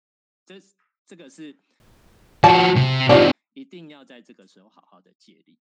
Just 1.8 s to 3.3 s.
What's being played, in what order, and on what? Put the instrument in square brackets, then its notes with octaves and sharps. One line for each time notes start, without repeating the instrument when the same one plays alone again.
[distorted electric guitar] F3 F#4 [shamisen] A5
[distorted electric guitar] C3
[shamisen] F3 G3 D4 [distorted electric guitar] C4 D#4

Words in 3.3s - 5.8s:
一定要在这个时候好好的借力。